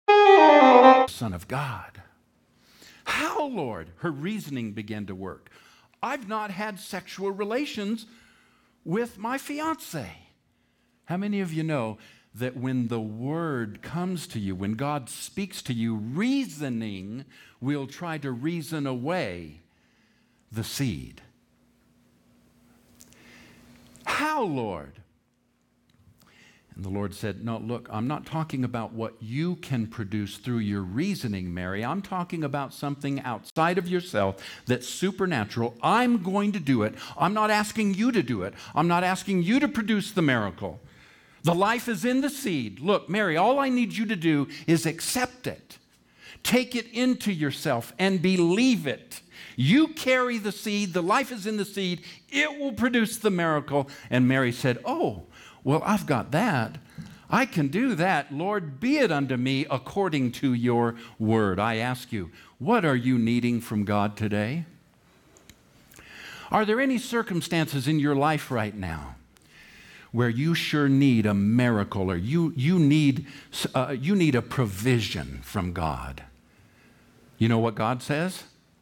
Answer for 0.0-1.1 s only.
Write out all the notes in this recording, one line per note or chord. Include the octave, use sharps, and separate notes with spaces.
G#4
G4
D#4
D4
C4
B3
C4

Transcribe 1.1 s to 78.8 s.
Son of God. How, Lord? Her reasoning began to work. I've not had sexual relations with my fiance. How many of you know that when the word comes to you, when God speaks to you, reasoning will try to reason away the seed. How, Lord? And the Lord said, No, look, I'm not talking about what you can produce through your reasoning, Mary. I'm talking about something outside of yourself that's supernatural. I'm going to do it. I'm not asking you to do it. I'm not asking you to produce the miracle. The life is in the seed. Look, Mary, all I need you to do is accept it, take it into yourself, and believe it. You carry the seed, the life is in the seed, it will produce the miracle. And Mary said, Oh, well, I've got that. I can do that. Lord, be it unto me according to your word. I ask you, what are you needing from God today? Are there any circumstances in your life right now where you sure need a miracle or you, you, need, uh, you need a provision from God? You know what God says?